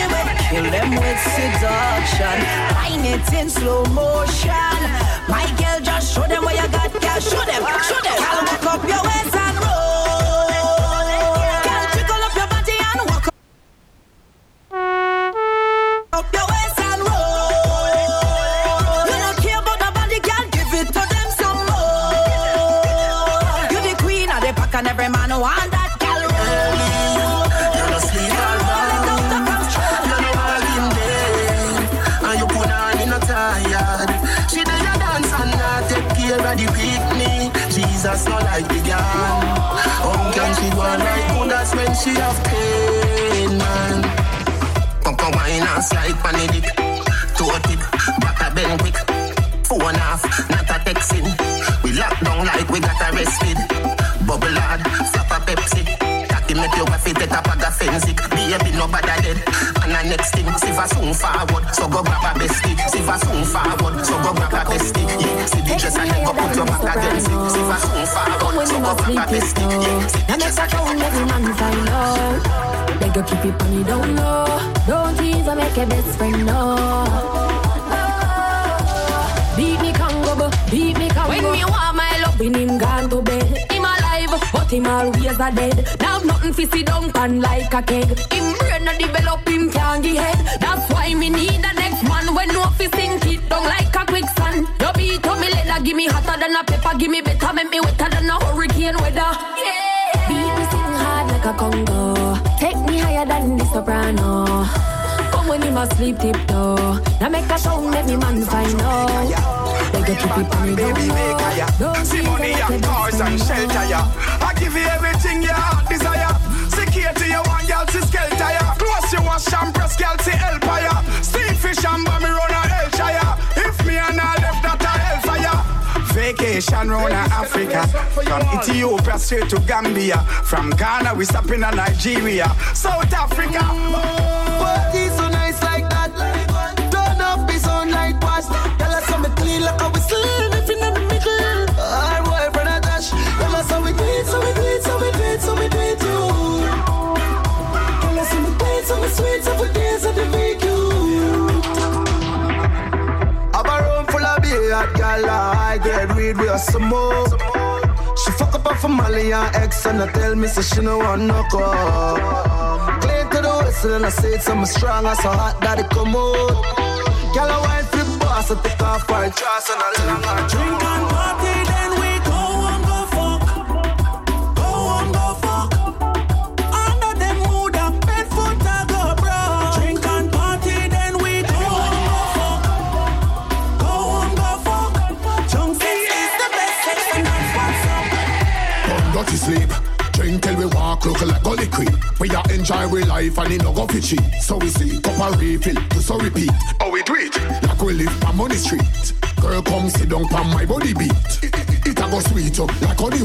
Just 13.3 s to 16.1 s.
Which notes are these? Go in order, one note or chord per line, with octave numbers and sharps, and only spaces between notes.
F#4
A4